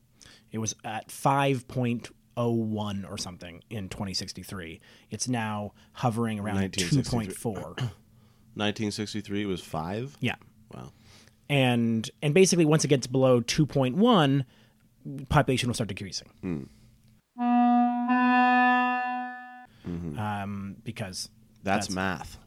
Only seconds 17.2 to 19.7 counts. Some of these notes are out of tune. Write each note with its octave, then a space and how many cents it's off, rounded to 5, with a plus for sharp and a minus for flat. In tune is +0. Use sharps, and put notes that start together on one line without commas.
B3 -35
B3 +15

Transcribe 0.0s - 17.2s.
It was at 5.01 or something in 2063. It's now hovering around 2.4. 1963 was five. Yeah. Wow. And and basically once it gets below 2.1, population will start decreasing.